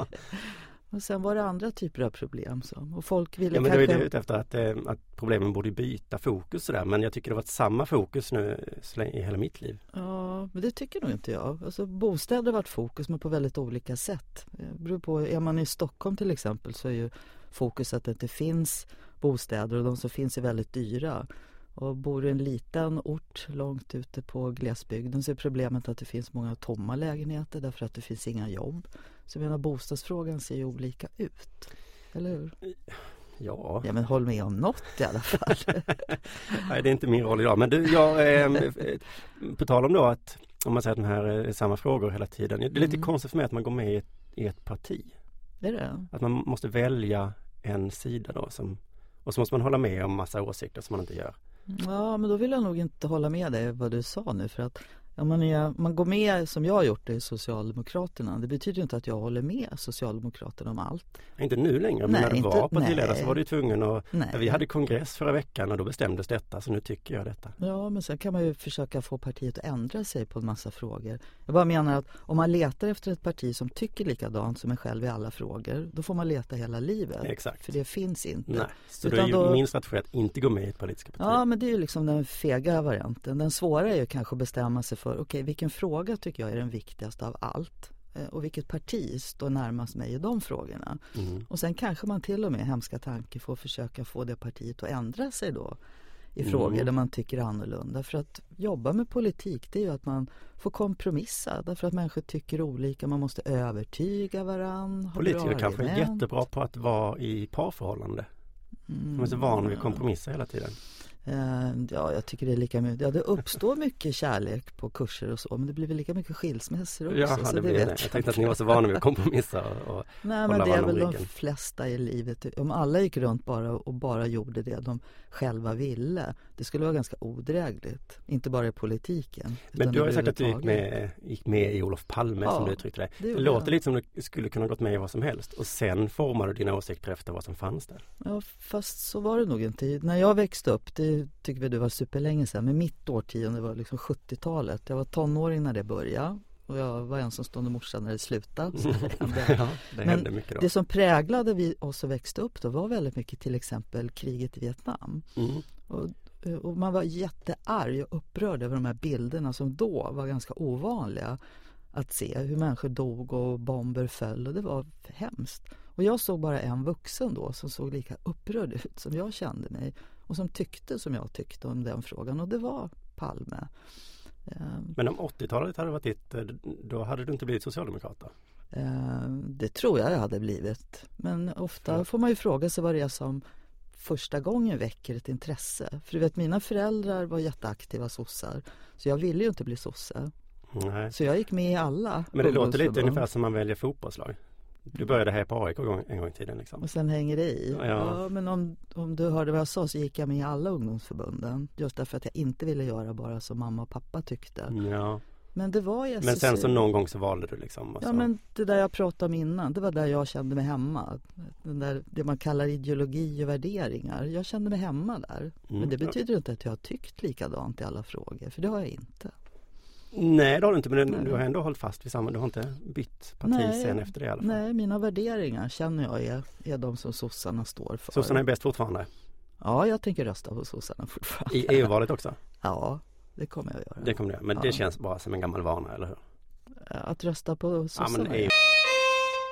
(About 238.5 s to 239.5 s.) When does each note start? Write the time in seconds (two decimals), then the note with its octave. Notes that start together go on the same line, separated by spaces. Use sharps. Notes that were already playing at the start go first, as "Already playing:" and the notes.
Already playing: D#5
238.85 C5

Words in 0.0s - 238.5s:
Och sen var det andra typer av problem. Så. Och folk ville Ja men det var ju kanske... det ute efter att, eh, att problemen borde byta fokus sådär. Men jag tycker det har varit samma fokus nu länge- i hela mitt liv. Ja, men det tycker nog inte jag. Alltså, bostäder har varit fokus men på väldigt olika sätt. Det beror på, är man i Stockholm till exempel så är ju fokus att det inte finns bostäder och de som finns är väldigt dyra. Och bor du i en liten ort långt ute på glesbygden så är problemet att det finns många tomma lägenheter därför att det finns inga jobb. Så jag menar bostadsfrågan ser ju olika ut. Eller hur? Ja, Ja men håll med om något i alla fall. nej det är inte min roll idag. Men du, jag, eh, eh, på tal om då att om man säger att de här är samma frågor hela tiden. Det är lite Mm. konstigt för mig att man går med i ett, i ett parti. är det? Att man måste välja en sida då som och så måste man hålla med om massa åsikter som man inte gör. Ja, men då vill jag nog inte hålla med dig vad du sa nu för att om man, är, man går med som jag har gjort det i Socialdemokraterna. Det betyder inte att jag håller med Socialdemokraterna om allt. Inte nu längre, men Nej, när du inte- var partiledare nej. så var du tvungen att Nej. Vi hade kongress förra veckan och då bestämdes detta så nu tycker jag detta. Ja, men sen kan man ju försöka få partiet att ändra sig på en massa frågor. Jag bara menar att om man letar efter ett parti som tycker likadant som en själv i alla frågor, då får man leta hela livet. Exakt. För det finns inte. Nej, så Utan då är ju då- min strategi att inte gå med i ett politiskt parti. Ja, men det är ju liksom den fega varianten. Den svåra är ju kanske att bestämma sig för, okej, vilken fråga tycker jag är den viktigaste av allt? Eh, Och vilket parti står närmast mig i de frågorna? Mm. Och sen kanske man till och med, hemska tanke, får försöka få det partiet att ändra sig då i Mm. frågor där man tycker annorlunda. För att jobba med politik, det är ju att man får kompromissa därför att människor tycker olika. Man måste övertyga varann. ha Politiker kanske är jättebra på att vara i parförhållande. Mm. De är så vana vid att kompromissa hela tiden. Eh, Ja, jag tycker det är lika mycket. Ja, det uppstår mycket kärlek på kurser och så, men det blir väl lika mycket skilsmässor också. Jaha, så det det. Jag tänkte att ni var så vana vid att kompromissa och, och Nej, men det är väl de flesta i livet. Om alla gick runt bara och bara gjorde det de själva ville. Det skulle vara ganska odrägligt. Inte bara i politiken. Men du har ju sagt att du gick med, gick med i Olof Palme Ja, som du uttryckte det. det Det, låter jag. lite som du skulle kunna gått med i vad som helst och sen formar du dina åsikter efter vad som fanns där. Ja, fast så var det nog inte. När jag växte upp, det tycker vi det var superlänge sedan, men mitt årtionde var liksom 70-talet. Jag var tonåring när det började och jag var ensamstående morsa när det slutade. Så det ja, det Men. Det som präglade vi oss som växte upp då var väldigt mycket till exempel kriget i Vietnam. Mm. Och, och man var jättearg och upprörd över de här bilderna som då var ganska ovanliga att se. Hur människor dog och bomber föll och det var hemskt. Och jag såg bara en vuxen då som såg lika upprörd ut som jag kände mig och som tyckte som jag tyckte om den frågan och det var Palme. Ehm, Men om 80-talet hade varit ditt, eh, då hade du inte blivit socialdemokrat då? Eh, Det tror jag jag hade blivit. Men ofta Ja. får man ju fråga sig vad det är som första gången väcker ett intresse. För du vet mina föräldrar var jätteaktiva sossar. Så jag ville ju inte bli sosse. Nej. Så jag gick med i alla Men det låter lite ungefär som man väljer fotbollslag. Du började här på AIK en gång, en gång i tiden liksom. Och sen hänger det i. Ja. Ja. men om, om du hörde vad jag sa så gick jag med i alla ungdomsförbunden. Just därför att jag inte ville göra bara som mamma och pappa tyckte. Ja. Men det var SSU. Men sen så någon gång så valde du liksom. och Ja så- men det där jag pratade om innan, det var där jag kände mig hemma. Den där, det man kallar ideologi och värderingar. Jag kände mig hemma där. Mm. Men det betyder inte att jag har tyckt likadant i alla frågor, för det har jag inte. Nej det har du inte men du har ändå hållit fast vid samma, du har inte bytt parti Nej. sen efter det i alla fall. Nej, mina värderingar känner jag är, är de som sossarna står för. Sossarna är bäst fortfarande. Ja, jag tänker rösta på sossarna fortfarande. I EU-valet också. Ja, det kommer jag att göra. Det kommer det. Men Ja. det känns bara som en gammal vana, eller hur? Att rösta på Ja sossarna men igen.